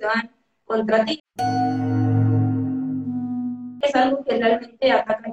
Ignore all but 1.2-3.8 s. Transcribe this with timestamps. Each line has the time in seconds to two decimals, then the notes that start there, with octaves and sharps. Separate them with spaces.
1.39 A2 D#3 C4 F#5
3.03 B3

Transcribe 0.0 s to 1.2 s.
se van contra ti,